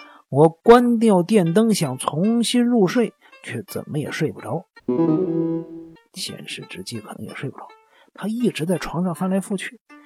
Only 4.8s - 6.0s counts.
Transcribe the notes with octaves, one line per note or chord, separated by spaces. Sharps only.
B2
E3
D#3
F#3
E3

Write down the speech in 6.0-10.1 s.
现实之际可能也睡不着，他一直在床上翻来覆去。